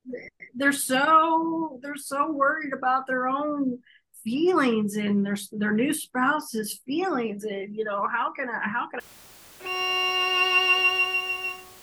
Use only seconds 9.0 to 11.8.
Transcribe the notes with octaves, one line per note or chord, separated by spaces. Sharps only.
F#4 F7